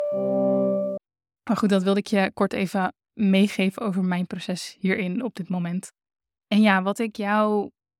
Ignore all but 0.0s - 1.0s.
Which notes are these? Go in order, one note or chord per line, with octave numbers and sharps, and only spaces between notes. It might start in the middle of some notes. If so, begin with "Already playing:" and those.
Already playing: D5
C3 G3 C4